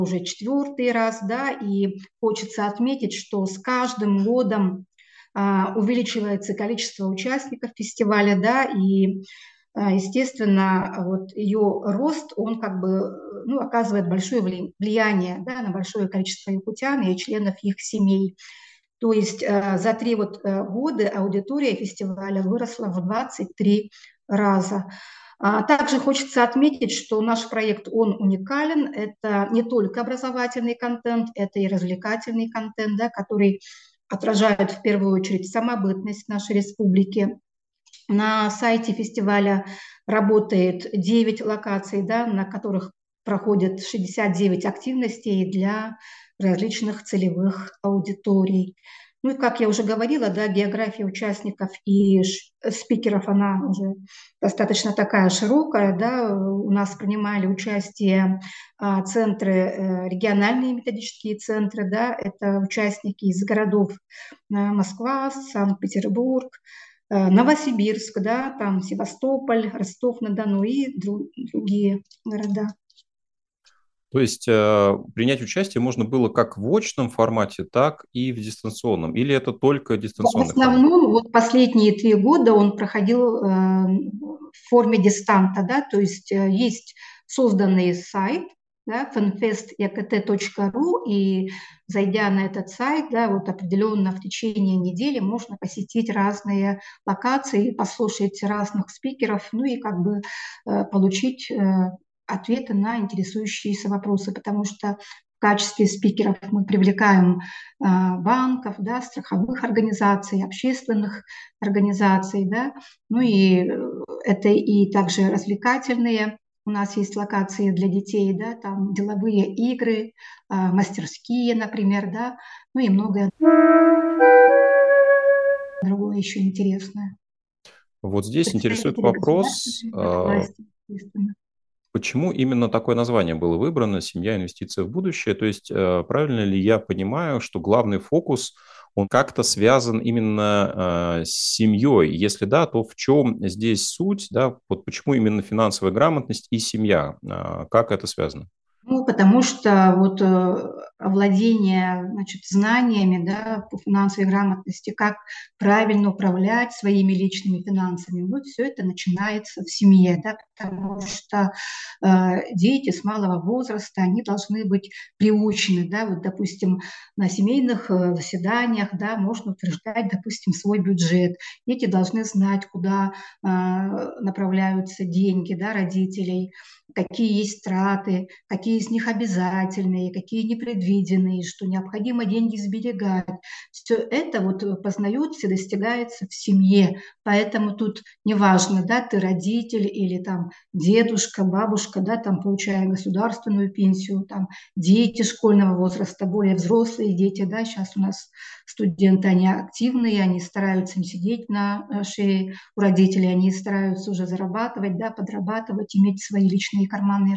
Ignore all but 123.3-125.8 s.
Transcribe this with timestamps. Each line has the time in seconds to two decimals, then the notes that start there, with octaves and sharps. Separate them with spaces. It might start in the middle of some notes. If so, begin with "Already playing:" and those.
123.42 D#4 E4
124.19 B4 G5 G6
124.48 C#5